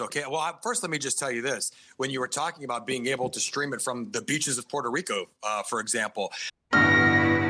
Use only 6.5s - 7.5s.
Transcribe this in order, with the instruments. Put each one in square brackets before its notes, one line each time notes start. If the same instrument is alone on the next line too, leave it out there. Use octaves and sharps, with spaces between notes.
[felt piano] A1 D2 G2 [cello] B3 E4 [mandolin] F6 [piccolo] A#6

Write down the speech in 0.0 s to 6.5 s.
Okay. Well, first, let me just tell you this. When you were talking about being able to stream it from the beaches of Puerto Rico, uh, for example,